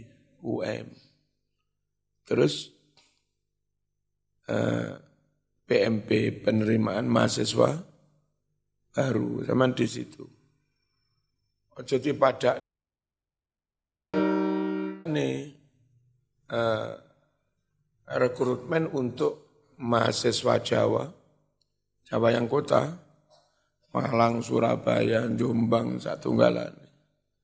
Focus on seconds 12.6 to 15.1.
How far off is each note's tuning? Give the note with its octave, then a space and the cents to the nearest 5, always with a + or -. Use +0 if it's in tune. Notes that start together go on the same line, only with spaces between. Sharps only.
G3 -40 D#4 +0 A#4 +0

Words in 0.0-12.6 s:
UM. Terus eh, PMP penerimaan mahasiswa baru zaman di situ. Ojo pada